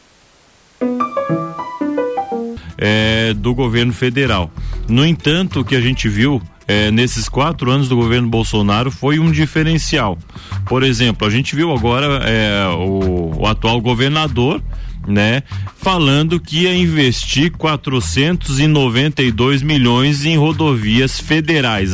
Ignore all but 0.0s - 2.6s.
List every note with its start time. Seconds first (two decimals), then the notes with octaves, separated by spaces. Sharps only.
0.81 B3
1.00 D6
1.17 C#5
1.29 E3
1.59 B5
1.81 D4
1.97 B4
2.17 G5
2.32 A#3